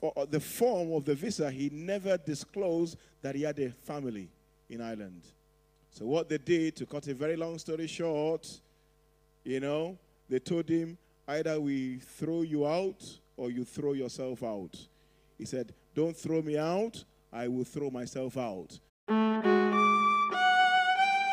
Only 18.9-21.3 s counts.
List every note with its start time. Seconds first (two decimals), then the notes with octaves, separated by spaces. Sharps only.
19.08 A3
19.43 G#3 F#4
19.75 D6
20.33 F#5
20.99 G5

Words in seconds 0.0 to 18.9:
uh, the form of the visa, he never disclosed that he had a family in Ireland. So, what they did, to cut a very long story short, you know, they told him either we throw you out or you throw yourself out. He said, Don't throw me out, I will throw myself out.